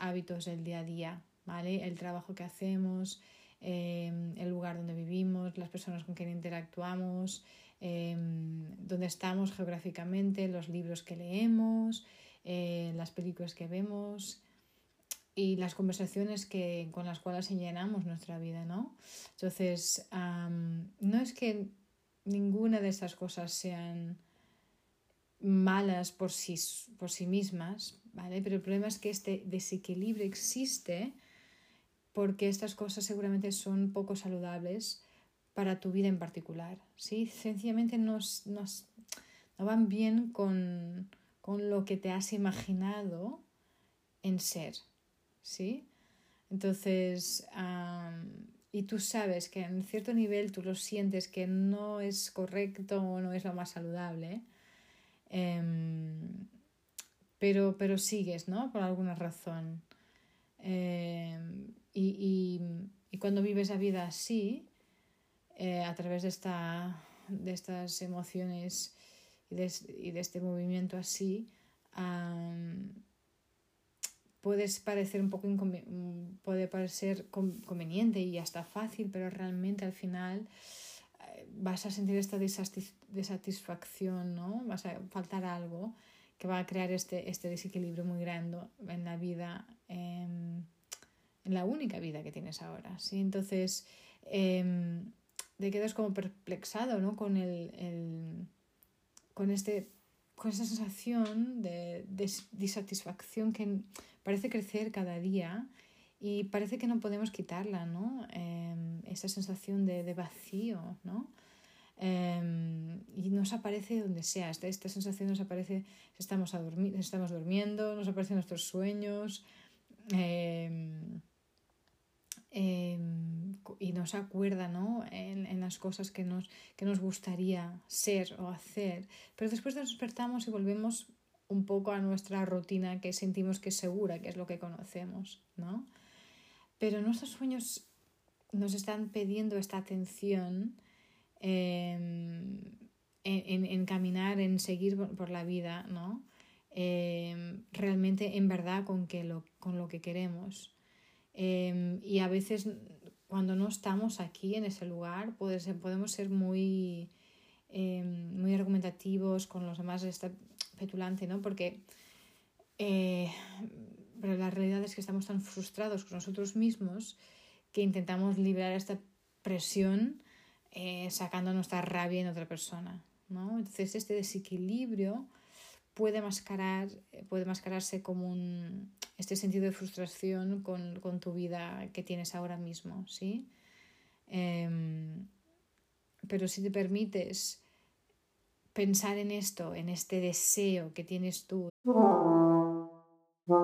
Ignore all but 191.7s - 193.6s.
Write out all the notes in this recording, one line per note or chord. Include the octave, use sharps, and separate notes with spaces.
B3
A3
G3
F3
E3
F3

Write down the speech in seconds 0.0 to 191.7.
hábitos del día a día, ¿vale? El trabajo que hacemos, em, el lugar donde vivimos, las personas con quien interactuamos, em, donde estamos geográficamente, los libros que leemos, eh, las películas que vemos, y las conversaciones que, con las cuales llenamos nuestra vida, ¿no? Entonces, no es que ninguna de estas cosas sean malas por sí, por sí mismas, ¿vale? Pero el problema es que este desequilibrio existe porque estas cosas seguramente son poco saludables para tu vida en particular, ¿sí? Sencillamente no, no, van bien con, con lo que te has imaginado en ser, ¿sí? Entonces, y tú sabes que en cierto nivel tú lo sientes que no es correcto o no es lo más saludable, em, pero, pero sigues, ¿no? Por alguna razón. Em, y, y, cuando vives la vida así, eh, a través de, esta, de estas emociones y de, y de este movimiento así, puede parecer un poco puede parecer conveniente y hasta fácil, pero realmente al final eh, vas a sentir esta desatisfacción, ¿no? Vas a faltar algo que va a crear este, este desequilibrio muy grande en la vida, em, en la única vida que tienes ahora, ¿sí? Entonces, eh, te quedas como perplexado, ¿no? Con el, el con este con esa sensación de, disatisfacción que parece crecer cada día y parece que no podemos quitarla, ¿no? Em, esa sensación de, vacío, ¿no? Em, y nos aparece donde sea, esta, esta sensación nos aparece si estamos, a dormir, estamos durmiendo, nos aparecen nuestros sueños. Em, Em, y nos acuerda ¿no? en, en, las cosas que nos, que nos gustaría ser o hacer, pero después nos despertamos y volvemos un poco a nuestra rutina que sentimos que es segura, que es lo que conocemos, ¿no? Pero nuestros sueños nos están pidiendo esta atención em, en, en, caminar, en seguir por, la vida, ¿no? Em, realmente en verdad con, que lo, con lo que queremos. Em, y a veces cuando no estamos aquí en ese lugar podemos ser muy, em, muy argumentativos con los demás, está petulante, ¿no? Porque eh, pero la realidad es que estamos tan frustrados con nosotros mismos que intentamos liberar esta presión eh, sacando nuestra rabia en otra persona, ¿no? Entonces este desequilibrio puede, mascarar, puede mascararse como un, este sentido de frustración con, con tu vida que tienes ahora mismo, ¿sí? Em, pero si te permites pensar en esto, en este deseo que tienes tú